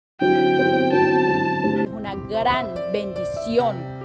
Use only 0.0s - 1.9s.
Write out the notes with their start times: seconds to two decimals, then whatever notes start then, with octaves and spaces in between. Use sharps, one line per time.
0.20 D3 F#3 C4 E4 G5
0.56 D3 F#3 C4 E4
0.91 D3 F#3 C4 E4 A5
1.28 D3 F#3 C4 E4
1.63 D3 A3 E4 G4 C5